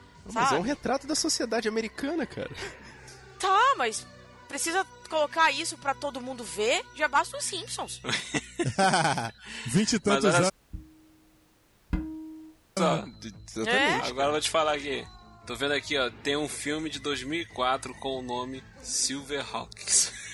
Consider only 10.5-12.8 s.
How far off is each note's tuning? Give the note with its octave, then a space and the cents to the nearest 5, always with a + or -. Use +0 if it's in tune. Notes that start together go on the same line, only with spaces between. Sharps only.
D#4 +15
D#4 +25